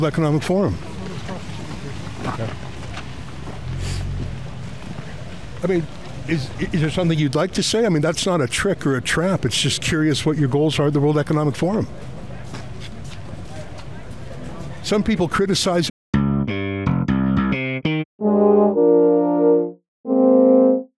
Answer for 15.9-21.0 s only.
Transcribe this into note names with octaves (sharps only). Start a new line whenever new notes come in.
C#2
G2
F1
C2
C2
C3
D#3
G2 G3 G#3
F3 D4 F4 A#4
G#3 A#3 C4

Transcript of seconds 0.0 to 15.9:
Economic Forum? I mean, is, is there something you'd like to say? I mean, that's not a trick or a trap. It's just curious what your goals are at the World Economic Forum. Some people criticize